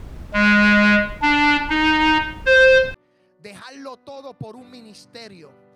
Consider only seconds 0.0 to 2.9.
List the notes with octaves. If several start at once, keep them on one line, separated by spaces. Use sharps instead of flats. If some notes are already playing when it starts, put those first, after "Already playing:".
G#3
D4
D#4
C5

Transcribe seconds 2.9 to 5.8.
dejarlo todo por un ministerio,